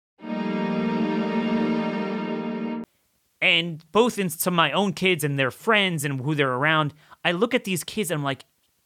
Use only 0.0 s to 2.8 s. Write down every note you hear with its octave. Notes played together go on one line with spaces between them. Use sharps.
F3 G3 A3 A#3 D#4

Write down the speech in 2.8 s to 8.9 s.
And both in some of my own kids and their friends and who they're around, I look at these kids and I'm like,